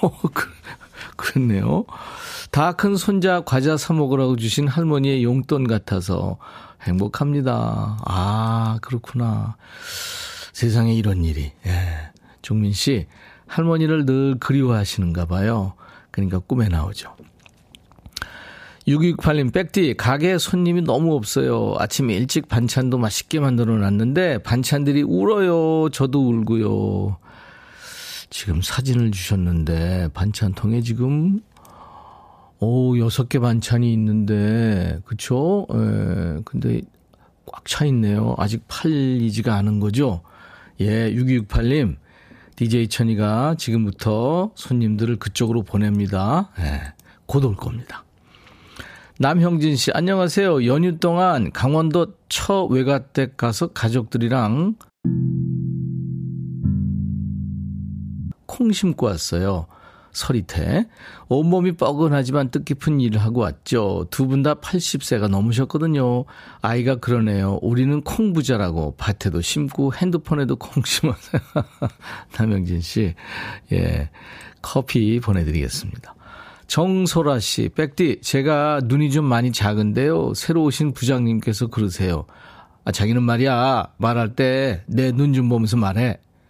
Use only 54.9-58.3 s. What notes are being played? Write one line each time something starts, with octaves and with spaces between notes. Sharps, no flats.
C3 F3 G#3 B3 E4
F2 D3 G3 B3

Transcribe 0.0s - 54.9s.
그렇네요. 다 큰 손자 과자 사 먹으라고 주신 할머니의 용돈 같아서 행복합니다. 아, 그렇구나. 세상에 이런 일이. 예. 종민 씨, 할머니를 늘 그리워하시는가 봐요. 그러니까 꿈에 나오죠. 6268님, 백디, 가게 손님이 너무 없어요. 아침에 일찍 반찬도 맛있게 만들어 놨는데, 반찬들이 울어요. 저도 울고요. 지금 사진을 주셨는데 반찬통에 지금 오 여섯 개 반찬이 있는데 그쵸? 예. 근데 꽉 차 있네요. 아직 팔리지가 않은 거죠? 예, 6268님. DJ 천이가 지금부터 손님들을 그쪽으로 보냅니다. 예, 곧올 겁니다. 남형진 씨, 안녕하세요. 연휴 동안 강원도 처 외가댁 가서 가족들이랑